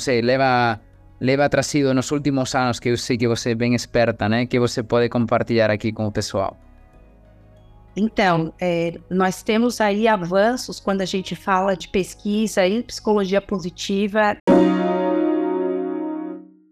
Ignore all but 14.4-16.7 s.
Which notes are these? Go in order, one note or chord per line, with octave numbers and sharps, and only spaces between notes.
F#3 C#4 D#4 F4